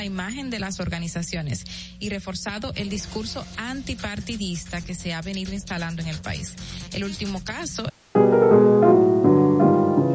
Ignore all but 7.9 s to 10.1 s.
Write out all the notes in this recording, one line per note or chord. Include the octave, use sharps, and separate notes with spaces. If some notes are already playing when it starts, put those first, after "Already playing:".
B2 G3 G#4
A#4
A4
B2 G#3 G#4
F4
A2 F#3 F#4
G2 D3 F#3
G#2 D#3 G3 F4
C#3 E3